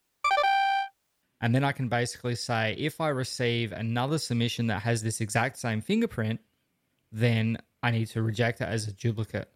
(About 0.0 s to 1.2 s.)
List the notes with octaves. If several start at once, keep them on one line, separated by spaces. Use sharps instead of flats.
D6
G5
D5
G5